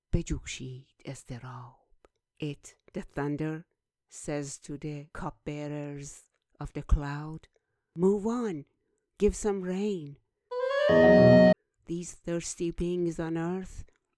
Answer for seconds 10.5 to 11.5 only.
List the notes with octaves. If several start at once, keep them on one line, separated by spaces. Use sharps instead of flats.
B4
C5
C#5
D5
E2 D#5
F#3
B2
F#3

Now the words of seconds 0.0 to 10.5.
بجوشید اضطراب It, the thunder, says to the cupbearers of the cloud, Move on, give some rain.